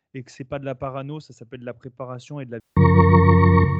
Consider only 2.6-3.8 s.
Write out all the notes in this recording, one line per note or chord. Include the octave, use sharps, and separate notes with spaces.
F#2 C#3 F3 A#4 A#5 C#6